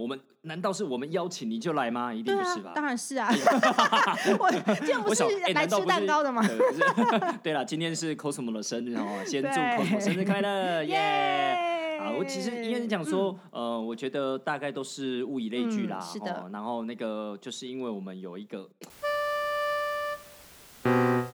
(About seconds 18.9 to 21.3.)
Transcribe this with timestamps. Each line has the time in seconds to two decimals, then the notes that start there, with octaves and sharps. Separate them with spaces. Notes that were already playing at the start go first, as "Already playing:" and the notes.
19.03 D5
20.85 B2 C4 G4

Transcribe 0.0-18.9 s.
我们难道是我们邀请你就来吗？一定不是吧？，当然是啊，我今天不是来吃蛋糕的吗？对了，今天是 Cosmo 的生日哦，先祝对 Cosmo 生日快乐，耶！耶啊，我其实应该是讲说，呃，我觉得大概都是物以类聚啦，嗯是的哦然后那个就是因为我们有一个